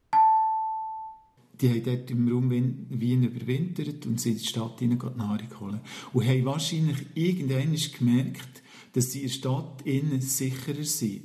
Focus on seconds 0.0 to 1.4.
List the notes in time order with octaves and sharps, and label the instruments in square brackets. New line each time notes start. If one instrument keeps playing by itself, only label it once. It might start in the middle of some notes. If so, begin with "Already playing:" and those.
[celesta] A5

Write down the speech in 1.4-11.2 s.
die haben dort im Raum Wien, überwintert und sind in die Stadt hinein die Nahrung holen. Und haben wahrscheinlich irgendwann gemerkt, dass sie in der Stadt innen sicherer sind.